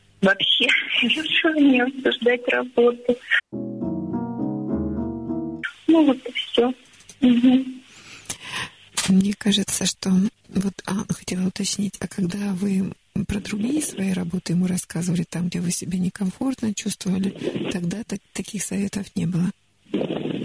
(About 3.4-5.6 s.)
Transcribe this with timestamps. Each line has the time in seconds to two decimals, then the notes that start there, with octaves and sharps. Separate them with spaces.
3.52 B2 G#3 C#4 E4
3.81 F#2 D#3 A#3 E4
4.10 B2 F#3 A#3
4.38 C#3 G#3 B3 D#4
4.68 D#2 C#3 G#3 C#4 E4
4.96 B2 A#3 E4
5.25 E2 D#3 A#3 E4